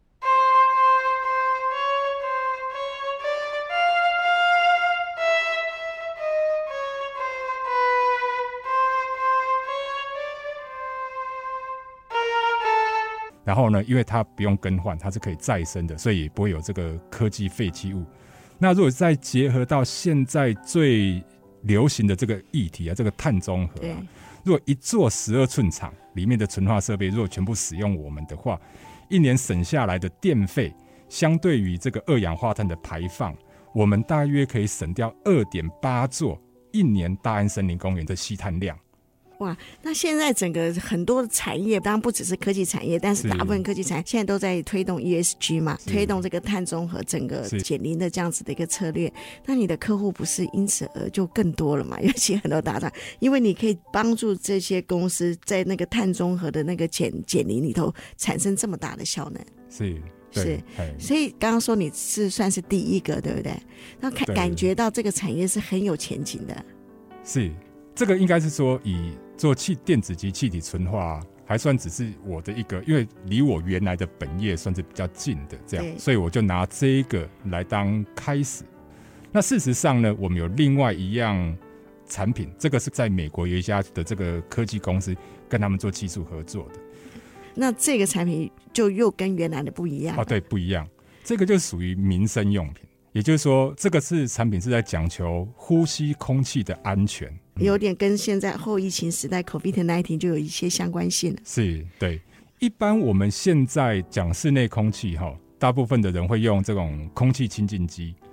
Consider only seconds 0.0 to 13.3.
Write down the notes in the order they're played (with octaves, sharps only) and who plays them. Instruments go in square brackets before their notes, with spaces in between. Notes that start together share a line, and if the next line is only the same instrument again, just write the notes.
[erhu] C5
C5
C5
C#5
C5
C#5
D5
F5
F5
E5
E5
D#5
C#5
C5
B4
C5
C5
C#5
D5
C5
A#4
A4